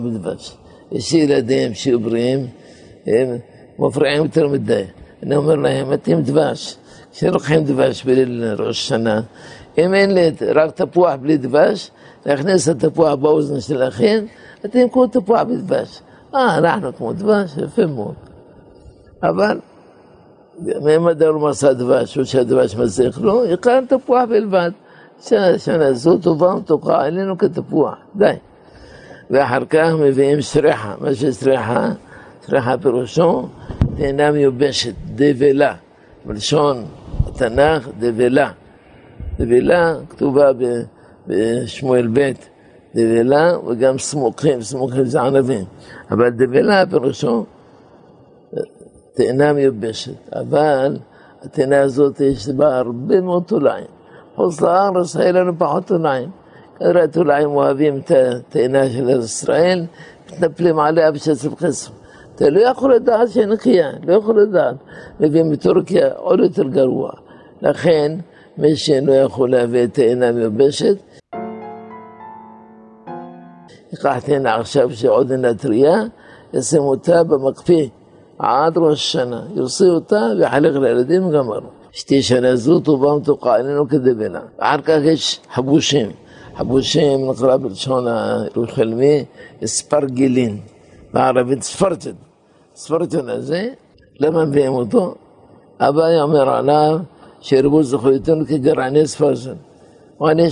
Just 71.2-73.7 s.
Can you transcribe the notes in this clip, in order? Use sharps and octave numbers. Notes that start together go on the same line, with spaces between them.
A2 F#3 A3 F4 F5
G#5
B5
A5
F3 B3 F4 G#5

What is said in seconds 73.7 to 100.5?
ייקח העינה עכשיו שעוד אינה טריה, ישים אותה במקפיא עד ראש השנה, יוציא אותה ויחלק לילדים וגמרנו. שתי שנה זו טובה ומתוקה, איננו כדבנה. אחר כך יש חבושים. חבושים נקרא בלשון הירושלמי ספרגילין, בערבית ספרטן. ספרטן הזה, למה מביאים אותו? אביי אומר עליו שירבו זכויותינו כגרעני ספרטן. ואני